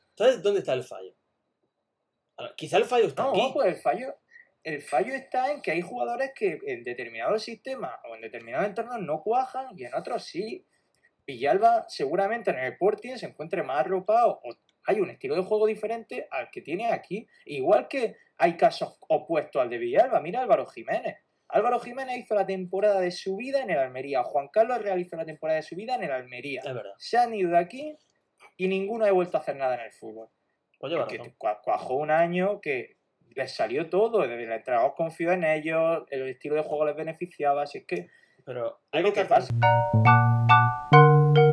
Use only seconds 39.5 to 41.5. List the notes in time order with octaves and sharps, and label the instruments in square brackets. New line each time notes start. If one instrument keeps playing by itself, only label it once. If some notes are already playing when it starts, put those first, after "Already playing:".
Already playing: [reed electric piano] A#2
[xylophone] D5 F#5 A#5 F#6
[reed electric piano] A2
[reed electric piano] A#2 [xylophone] F#5 A5 D6 F#6
[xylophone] F#5 A5 D6 F#6
[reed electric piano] D3 [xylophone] A#4 F#5 C6 F#6
[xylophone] A#4 F#5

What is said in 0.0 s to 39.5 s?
Entonces, ¿dónde está el fallo? Quizá el fallo está No, aquí. pues el fallo, el fallo está en que hay jugadores que en determinados sistemas o en determinados entornos no cuajan y en otros sí. Villalba seguramente en el Sporting se encuentre más arropado o hay un estilo de juego diferente al que tiene aquí. Igual que hay casos opuestos al de Villalba. Mira Álvaro Jiménez. Álvaro Jiménez hizo la temporada de su vida en el Almería. Juan Carlos realizó la temporada de su vida en el Almería. Es verdad. Se han ido de aquí y ninguno ha vuelto a hacer nada en el fútbol. Pues razón. cua- cuajó un año que les salió todo, desde el entrenador confió en ellos, el estilo de juego les beneficiaba, así es que Pero hay algo que que pasa.